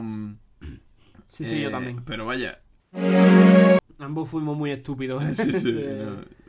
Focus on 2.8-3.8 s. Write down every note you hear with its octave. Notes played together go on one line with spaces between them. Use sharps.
F#3 G#3 A#3 C#4
C#5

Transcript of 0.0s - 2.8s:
mm, Sí, sí, yo eh, también. Pero vaya,